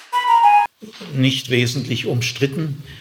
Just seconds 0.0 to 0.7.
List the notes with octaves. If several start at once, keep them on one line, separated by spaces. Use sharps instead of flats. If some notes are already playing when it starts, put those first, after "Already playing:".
B5
A#5
G#5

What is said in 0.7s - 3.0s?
nicht wesentlich umstritten.